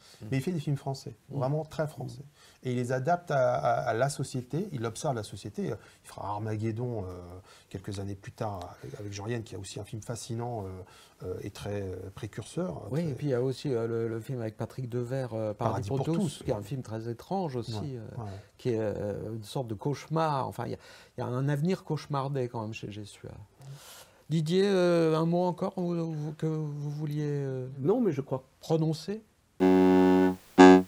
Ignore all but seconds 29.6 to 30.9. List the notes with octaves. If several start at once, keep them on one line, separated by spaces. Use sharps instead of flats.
F#2
F#2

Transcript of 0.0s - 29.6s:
Mm. mais il fait des films français, vraiment très français. Et il les adapte à, à- à la société. Il observe la société. Il fera Armageddon euh, quelques années plus tard avec, Jean Yann, qui a aussi un film fascinant euh, euh, et très précurseur. Oui, Très- et puis il y a aussi le, le film avec Patrick Devers, Paradis, Paradis pour, pour tous, qui est un film très étrange aussi, Ouais, ouais. qui est une sorte de cauchemar. Enfin, il y, y a un avenir cauchemardé quand même chez Gessua. Didier, euh, un mot encore que vous vouliez euh, Non, mais je crois prononcer?